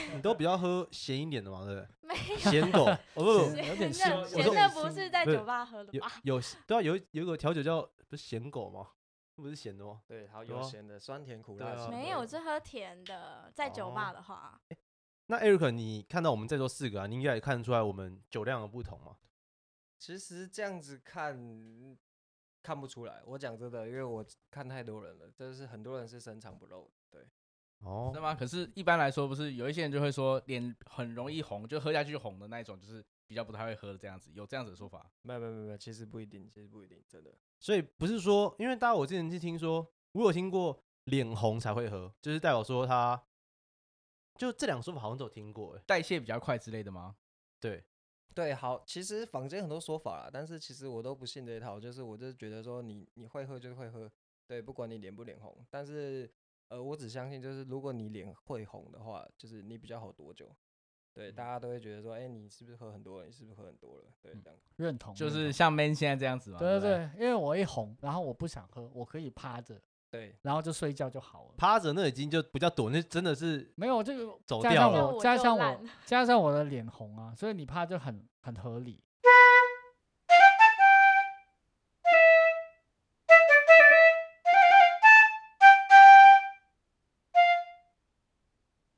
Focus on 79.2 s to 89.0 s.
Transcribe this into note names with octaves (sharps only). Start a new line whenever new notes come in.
B4
F5
G5
A5
G5
F5
E5
E5
D5
E5
D5
E5
F5
G5
F5
G5
F5
A5
G5
G5
F5